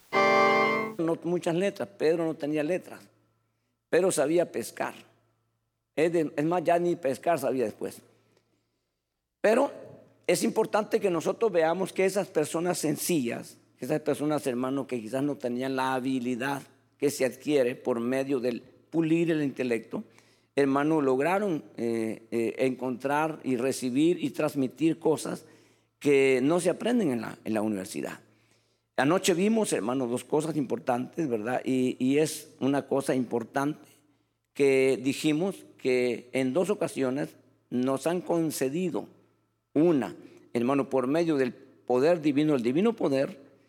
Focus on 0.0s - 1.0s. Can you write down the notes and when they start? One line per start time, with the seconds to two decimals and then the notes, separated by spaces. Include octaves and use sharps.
0.14 C3 D#3 A3 G4 D5 C6